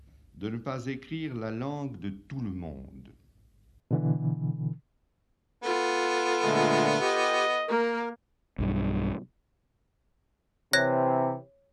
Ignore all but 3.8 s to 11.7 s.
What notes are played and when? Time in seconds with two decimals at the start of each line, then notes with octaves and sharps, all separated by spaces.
3.91 B2 D3 E3
5.63 B3 F4 A4
6.44 A#2 D3 G#3 A3
7.01 G4 D#5
7.68 A#3 A#4
8.59 B1 G2
10.73 C3 E3 C4 C#5 F#6 A#6